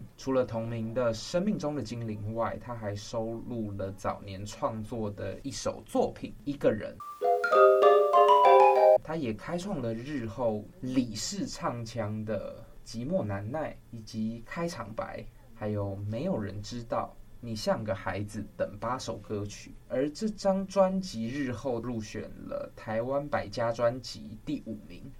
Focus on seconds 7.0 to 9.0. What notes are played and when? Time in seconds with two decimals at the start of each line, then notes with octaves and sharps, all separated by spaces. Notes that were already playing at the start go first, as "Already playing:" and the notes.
Already playing: D6
7.21 G#4 B4 F5
7.44 F6
7.51 G4 C5 D#5 D#6
7.82 G#4 D5 F5 D6
8.13 G#4 D5 F5 C6
8.28 B5
8.44 G4 C5 F5 G5
8.60 G#5
8.76 C5 D#5 G5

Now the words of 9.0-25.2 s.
他也开创了日后李氏唱腔的《寂寞难耐》以及开场白。还有没有人知道你像个孩子等八首歌曲，而这张专辑日后入选了台湾百家专辑第五名。